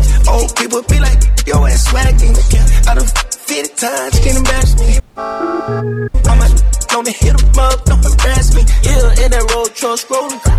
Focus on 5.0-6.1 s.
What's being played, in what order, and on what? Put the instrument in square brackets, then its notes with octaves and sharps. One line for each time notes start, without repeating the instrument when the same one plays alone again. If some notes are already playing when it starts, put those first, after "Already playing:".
[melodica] A3 C#4 G4
[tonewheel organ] E4 F4
A#2 G#4